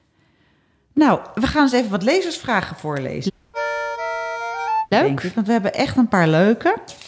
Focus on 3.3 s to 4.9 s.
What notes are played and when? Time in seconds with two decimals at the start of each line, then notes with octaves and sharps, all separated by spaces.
3.55 A#4 D5
3.97 A#4 E5
4.39 F5
4.53 G5
4.67 A5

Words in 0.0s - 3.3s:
Nou, we gaan eens even wat lezersvragen voorlezen.